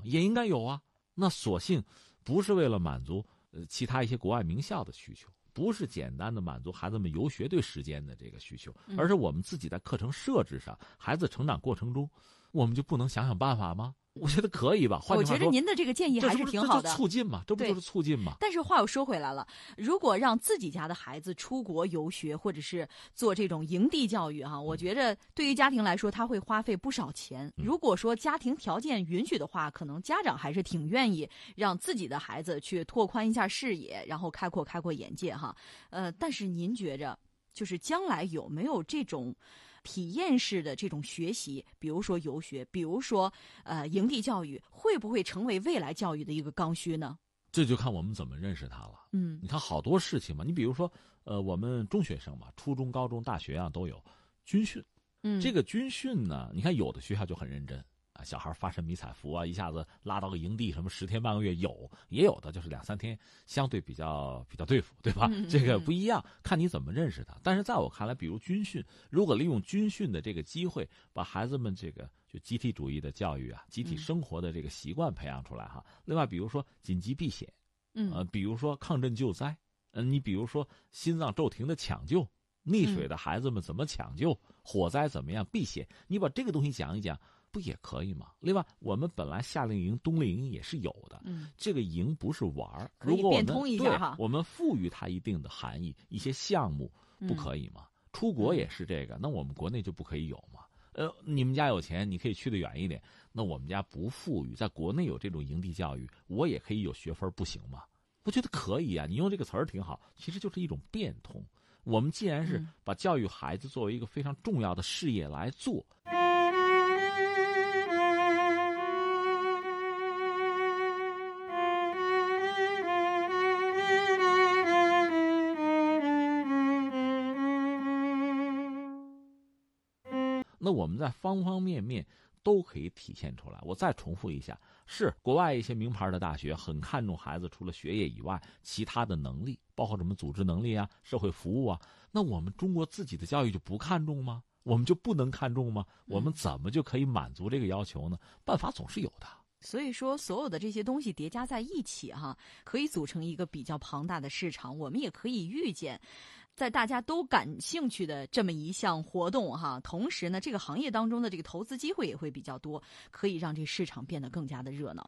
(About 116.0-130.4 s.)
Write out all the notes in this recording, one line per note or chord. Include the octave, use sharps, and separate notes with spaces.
F4
F#4
G4
F4
F#4
F#4
F4
F#4
G4
F4
F#4
G4
F#4
F4
E4
D#4
D4
C#4
C4
C#4
C#4
C4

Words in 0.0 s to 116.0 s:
也应该有啊。那索性不是为了满足呃其他一些国外名校的需求，不是简单的满足孩子们游学对时间的这个需求，而是我们自己在课程设置上，孩子成长过程中。我们就不能想想办法吗？我觉得可以吧。我觉得您的这个建议还是挺好的，促进嘛，这不就是促进嘛？但是话又说回来了，如果让自己家的孩子出国游学，或者是做这种营地教育，哈，我觉着对于家庭来说，他会花费不少钱。如果说家庭条件允许的话，可能家长还是挺愿意让自己的孩子去拓宽一下视野，然后开阔开阔眼界，哈。呃，但是您觉着？就是将来有没有这种体验式的这种学习，比如说游学，比如说呃营地教育，会不会成为未来教育的一个刚需呢？这就看我们怎么认识它了。嗯，你看好多事情嘛，你比如说呃我们中学生嘛，初中、高中、大学啊都有军训。嗯，这个军训呢，你看有的学校就很认真。啊，小孩发身迷彩服啊，一下子拉到个营地，什么十天半个月有，也有的就是两三天，相对比较比较对付，对吧？这个不一样，看你怎么认识他。但是在我看来，比如军训，如果利用军训的这个机会，把孩子们这个就集体主义的教育啊，集体生活的这个习惯培养出来哈。另外，比如说紧急避险，嗯，呃，比如说抗震救灾，嗯，你比如说心脏骤停的抢救，溺水的孩子们怎么抢救，火灾怎么样避险，你把这个东西讲一讲。不也可以吗？另外，我们本来夏令营、冬令营也是有的。嗯，这个营不是玩儿，如果我们对，我们赋予它一定的含义，一些项目不可以吗？出国也是这个，那我们国内就不可以有吗？呃，你们家有钱，你可以去的远一点。那我们家不富裕，在国内有这种营地教育，我也可以有学分，不行吗？我觉得可以啊。你用这个词儿挺好，其实就是一种变通。我们既然是把教育孩子作为一个非常重要的事业来做。